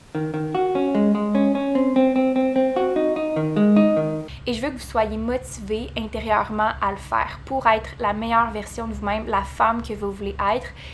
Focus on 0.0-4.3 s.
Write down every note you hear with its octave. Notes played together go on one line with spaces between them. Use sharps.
D#3
D#3
F#4
C#4
G#3
G#3
C#4
C#4
C4
C4
C4
C4
C4
F#4
D#4
D#4
D#3
G#3
D#4
D#3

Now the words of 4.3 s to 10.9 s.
et je veux que vous soyez motivé intérieurement à le faire pour être la meilleure version de vous-même, la femme que vous voulez être.